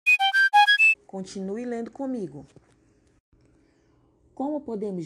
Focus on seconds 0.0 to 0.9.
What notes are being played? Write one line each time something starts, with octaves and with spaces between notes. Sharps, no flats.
D#7
G5
G6
G#5
G#6
E7